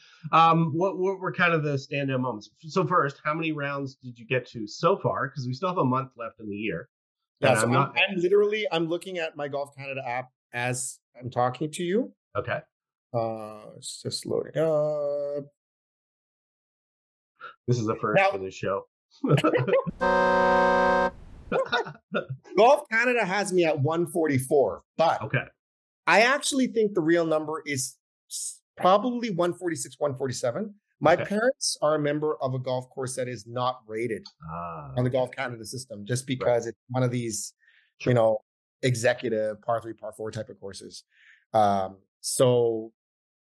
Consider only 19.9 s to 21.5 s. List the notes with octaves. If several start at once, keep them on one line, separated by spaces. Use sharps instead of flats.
F#3 B3 C5